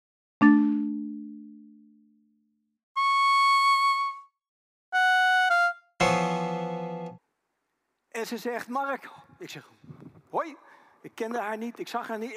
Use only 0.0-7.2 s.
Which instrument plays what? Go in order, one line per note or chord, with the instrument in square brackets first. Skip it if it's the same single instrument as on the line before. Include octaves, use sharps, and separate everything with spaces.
[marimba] A3 D4 A6
[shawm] C#6
F#5
F5
[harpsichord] E3 F3 B3 E4 C5 C#5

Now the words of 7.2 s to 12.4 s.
En ze zegt, Mark. Ik zeg, hoi. Ik kende haar niet, ik zag haar niet.